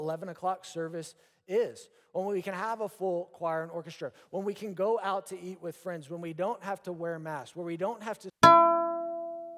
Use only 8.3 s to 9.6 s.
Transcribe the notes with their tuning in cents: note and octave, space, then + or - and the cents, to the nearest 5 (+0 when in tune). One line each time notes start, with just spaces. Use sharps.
E4 +35